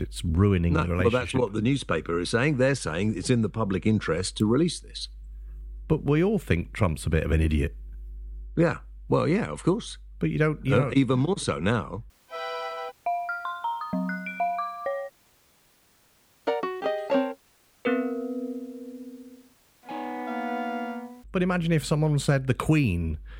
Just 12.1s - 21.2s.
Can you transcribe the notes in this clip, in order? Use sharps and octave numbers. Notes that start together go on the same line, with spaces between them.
B4 E5 G5
F5
F6
C6
A#5
D#6
F#3
F#6
D7
F5
D6
C#5
A#4 D5 F#5 A#5
F#4
G4 G#4 D#5
C4 A#4 C#5 A5
B3 C4 A#4 B4
B3 D#4 C#5 G#5
A#3 F5